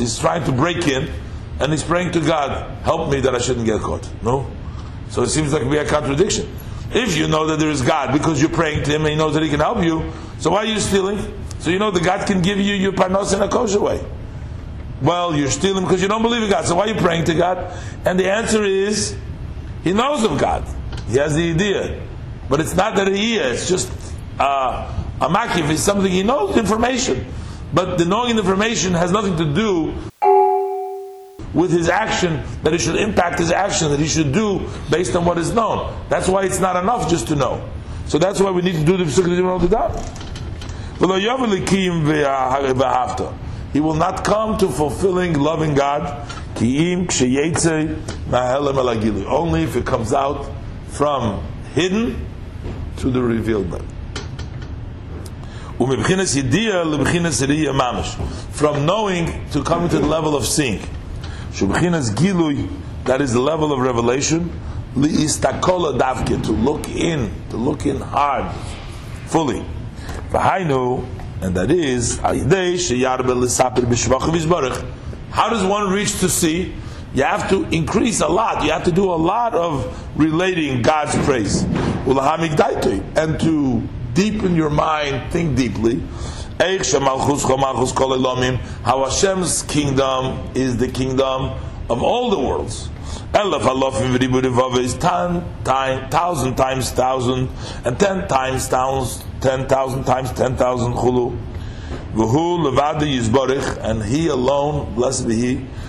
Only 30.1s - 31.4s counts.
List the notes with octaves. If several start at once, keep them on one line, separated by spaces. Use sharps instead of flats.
G4 F#5 G#5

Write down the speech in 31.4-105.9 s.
with his action, that it should impact his action, that he should do based on what is known. That's why it's not enough just to know. So that's why we need to do the time. He will not come to fulfilling loving God. Only if it comes out from hidden to the revealed one. From knowing to coming to the level of seeing. That is the level of revelation. To look in, to look in hard, fully. And that is, how does one reach to see? You have to increase a lot. You have to do a lot of relating God's praise. And to deepen your mind, think deeply. How Hashem's kingdom is the kingdom of all the worlds. is ten, ten, thousand times thousand, and ten times thousand, ten thousand times ten thousand. And he alone, blessed be he,